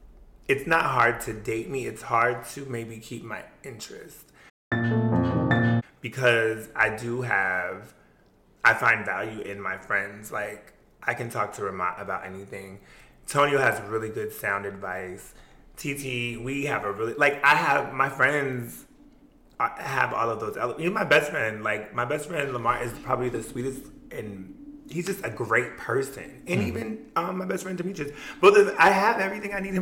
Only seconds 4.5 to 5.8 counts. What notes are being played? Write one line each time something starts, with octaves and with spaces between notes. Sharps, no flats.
A#2 A6
A3
F2
C3 D#3
A#2 A6